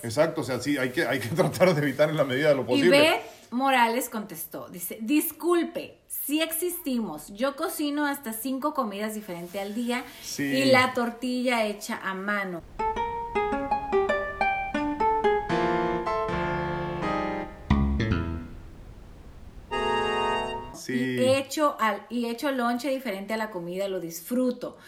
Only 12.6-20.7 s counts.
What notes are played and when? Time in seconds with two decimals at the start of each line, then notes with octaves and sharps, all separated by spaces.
12.79 A4
12.96 A#4
13.35 G#4
13.52 C#4
13.71 G#5
13.92 G4
14.09 D5
14.41 G5
14.74 D4
15.00 A4
15.24 G#4
15.49 E3 F3 A#3 F4
16.06 A4 E5 C6
16.28 D2 F3
17.01 F3 G3 D#4 G#4
17.70 C#2
18.00 A2
18.11 E2
19.72 B2 A3 G#4 A#5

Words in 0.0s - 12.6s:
Exacto, o sea, sí, hay que, hay que tratar de evitar en la medida de lo Y posible. ve Morales contestó, dice, disculpe, sí existimos. Yo cocino hasta cinco comidas diferentes al día Sí. y la tortilla hecha a mano.